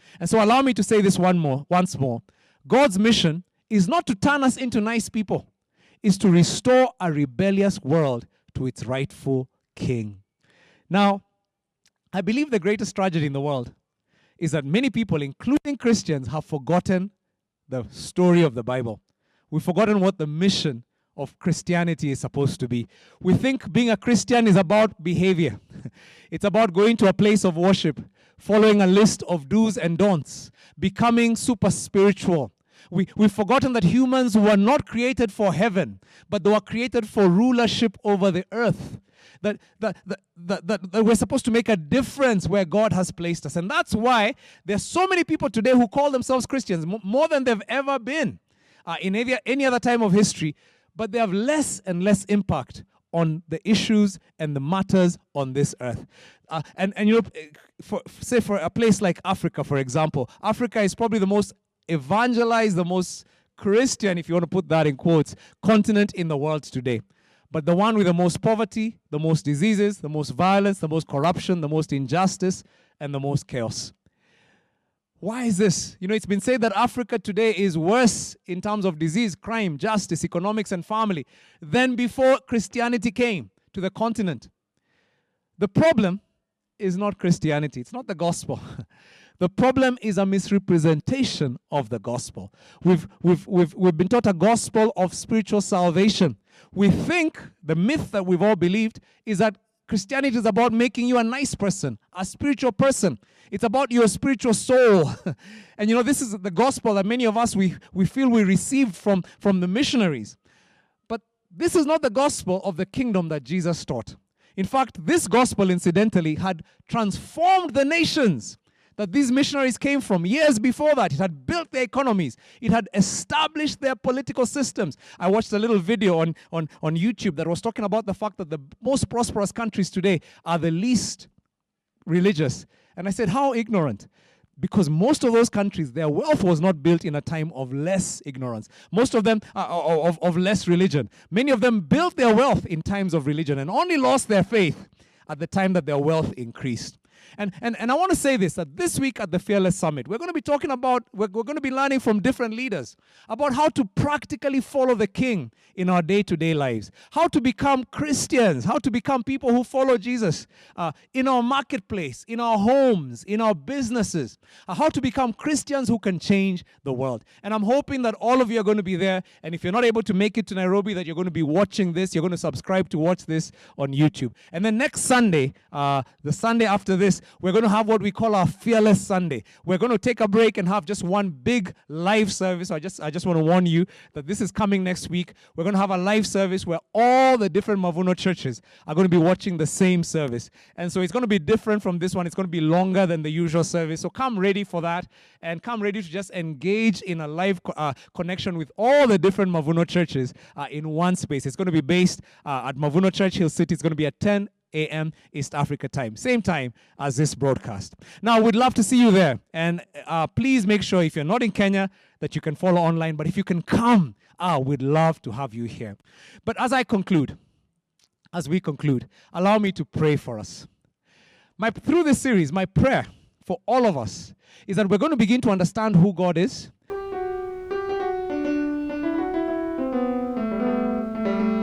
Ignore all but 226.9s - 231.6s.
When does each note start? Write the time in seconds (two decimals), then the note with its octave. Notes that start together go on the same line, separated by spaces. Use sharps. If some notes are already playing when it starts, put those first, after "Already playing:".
Already playing: G4
227.12 F#4
227.71 G4
227.89 G4
228.00 F#4
228.30 D4
228.45 D4
228.89 D4
229.03 E4
229.14 E4
229.18 F#4
229.34 E4
229.48 E4
229.78 C4
229.92 B3
230.37 A3
230.51 G3
230.60 B3
230.67 A3
231.15 A3
231.25 G3
231.40 A3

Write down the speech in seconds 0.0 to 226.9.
And so allow me to say this one more, once more. God's mission is not to turn us into nice people, is to restore a rebellious world to its rightful king. Now, I believe the greatest tragedy in the world is that many people, including Christians, have forgotten the story of the Bible. We've forgotten what the mission of Christianity is supposed to be. We think being a Christian is about behavior, it's about going to a place of worship, following a list of do's and don'ts, becoming super spiritual. We, we've forgotten that humans were not created for heaven, but they were created for rulership over the earth that, that, that, that, that, we're supposed to make a difference where God has placed us. And that's why there's so many people today who call themselves Christians, more than they've ever been uh, in any, any other time of history, but they have less and less impact on the issues and the matters on this earth. Uh, and, and you know, for, say for a place like Africa, for example, Africa is probably the most evangelized, the most Christian, if you want to put that in quotes, continent in the world today. But the one with the most poverty, the most diseases, the most violence, the most corruption, the most injustice, and the most chaos. Why is this? You know, it's been said that Africa today is worse in terms of disease, crime, justice, economics, and family than before Christianity came to the continent. The problem is not Christianity, it's not the gospel. The problem is a misrepresentation of the gospel. We've, we've, we've, we've been taught a gospel of spiritual salvation. We think the myth that we've all believed is that Christianity is about making you a nice person, a spiritual person. It's about your spiritual soul. and you know, this is the gospel that many of us we, we feel we received from, from the missionaries. But this is not the gospel of the kingdom that Jesus taught. In fact, this gospel, incidentally, had transformed the nations that these missionaries came from years before that. It had built their economies, it had established their political systems. I watched a little video on, on, on YouTube that was talking about the fact that the most prosperous countries today are the least religious. And I said, How ignorant? Because most of those countries, their wealth was not built in a time of less ignorance. Most of them, uh, uh, of, of less religion. Many of them built their wealth in times of religion and only lost their faith at the time that their wealth increased. And, and, and I want to say this that this week at the Fearless Summit, we're going to be talking about, we're, we're going to be learning from different leaders about how to practically follow the King in our day to day lives, how to become Christians, how to become people who follow Jesus uh, in our marketplace, in our homes, in our businesses, uh, how to become Christians who can change the world. And I'm hoping that all of you are going to be there. And if you're not able to make it to Nairobi, that you're going to be watching this, you're going to subscribe to watch this on YouTube. And then next Sunday, uh, the Sunday after this, we're going to have what we call our Fearless Sunday. We're going to take a break and have just one big live service. I just, I just want to warn you that this is coming next week. We're going to have a live service where all the different Mavuno churches are going to be watching the same service. And so it's going to be different from this one. It's going to be longer than the usual service. So come ready for that and come ready to just engage in a live uh, connection with all the different Mavuno churches uh, in one space. It's going to be based uh, at Mavuno Church Hill City. It's going to be at 10 a.m. East Africa time, same time as this broadcast. Now, we'd love to see you there. And uh, please make sure if you're not in Kenya that you can follow online. But if you can come, ah, we'd love to have you here. But as I conclude, as we conclude, allow me to pray for us. My, through this series, my prayer for all of us is that we're going to begin to understand who God is